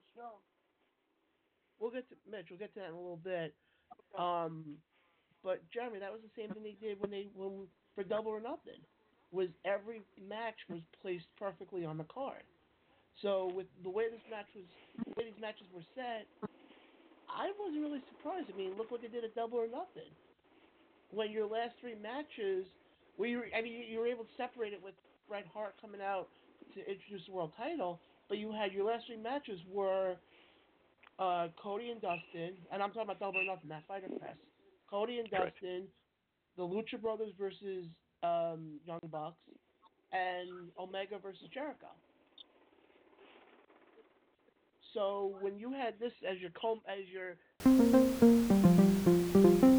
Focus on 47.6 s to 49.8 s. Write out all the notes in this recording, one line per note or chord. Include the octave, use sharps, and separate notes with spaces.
C4 C5
A#3 A#4
C4 C5
A#3 A#4
G3 G4
F3 F4
G3 G4
F3 F4
G3 G4
F3 F4
C4 C5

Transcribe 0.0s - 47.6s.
show? We'll get to Mitch. We'll get to that in a little bit. Um, but Jeremy, that was the same thing they did when they when for Double or Nothing. Was every match was placed perfectly on the card. So with the way this match was, the way these matches were set, I wasn't really surprised. I mean, look what they did at Double or Nothing. When your last three matches, where you, were- I mean, you were able to separate it with Bret Hart coming out to introduce the world title, but you had your last three matches were uh, Cody and Dustin, and I'm talking about Double or Nothing, that Fyter Fest. Cody and Correct. Dustin, the Lucha Brothers versus um, Young Bucks, and Omega versus Jericho. So when you had this as your co- as your